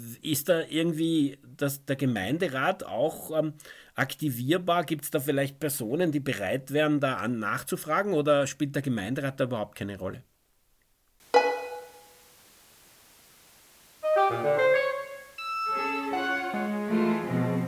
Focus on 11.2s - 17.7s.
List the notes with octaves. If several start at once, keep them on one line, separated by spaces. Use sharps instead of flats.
B4 G#5
D#5
G4
A#2
D3
C5
C#5
E6
C#4 G#4 A4
F4 C#5 F#5
G#3
E3 A3 F4
B2 F3 C4